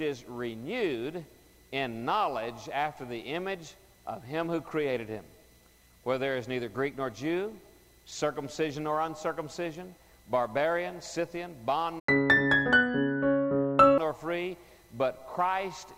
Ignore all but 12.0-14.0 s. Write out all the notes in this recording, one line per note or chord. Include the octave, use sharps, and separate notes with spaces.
C#3 B6
A6
C#3
G#6
B3
F#6
C#3
C#4
C#3
C#4 E6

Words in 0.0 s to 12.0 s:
is renewed in knowledge after the image of him who created him. Where there is neither Greek nor Jew, circumcision nor uncircumcision, barbarian, Scythian, bond